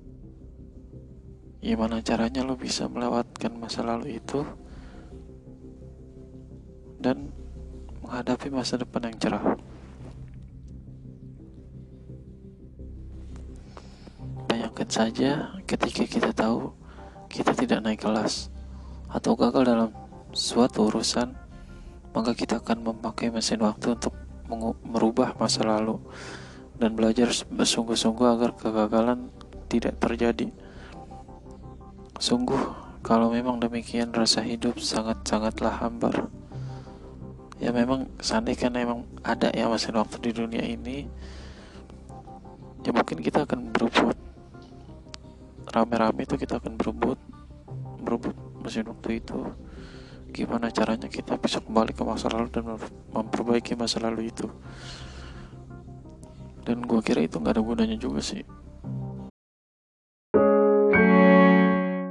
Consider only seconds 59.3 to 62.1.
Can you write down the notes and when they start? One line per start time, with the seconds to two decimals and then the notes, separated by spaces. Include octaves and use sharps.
60.34 G#3 C#4 G#4
60.93 F#3 A3 C#4 G6 C#7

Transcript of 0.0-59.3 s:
Gimana caranya lo bisa melewatkan masa lalu itu dan menghadapi masa depan yang cerah? Bayangkan saja ketika kita tahu kita tidak naik kelas atau gagal dalam suatu urusan maka kita akan memakai mesin waktu untuk merubah masa lalu dan belajar bersungguh-sungguh agar kegagalan tidak terjadi. Sungguh, kalau memang demikian rasa hidup sangat-sangatlah hambar. Ya memang seandainya memang ada ya mesin waktu di dunia ini, ya mungkin kita akan berebut. Rame-rame itu kita akan berebut berebut mesin waktu itu gimana caranya kita bisa kembali ke masa lalu dan memperbaiki masa lalu itu. Dan gue kira itu nggak ada gunanya juga sih.